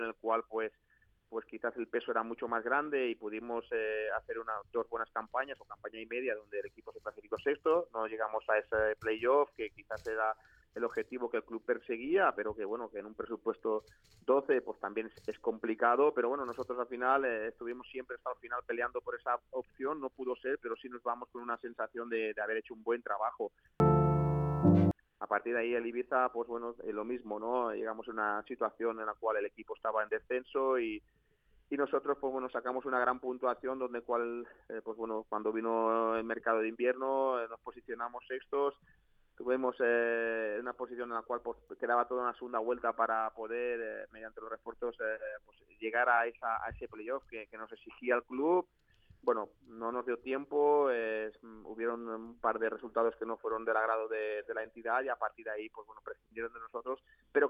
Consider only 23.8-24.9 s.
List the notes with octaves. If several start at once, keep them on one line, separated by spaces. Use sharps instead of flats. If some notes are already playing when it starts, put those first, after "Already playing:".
Already playing: D2 D3 F3 A4
G2 F3